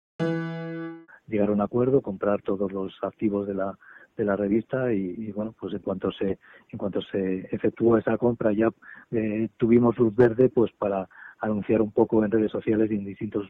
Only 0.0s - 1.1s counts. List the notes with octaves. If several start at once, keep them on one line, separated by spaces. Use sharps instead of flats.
E3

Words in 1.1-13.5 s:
llegar a un acuerdo, comprar todos los activos de la de la revista y, bueno pues en cuanto se en cuanto se efectuó esa compra ya eh, tuvimos luz verde pues para anunciar un poco en redes sociales y en distintos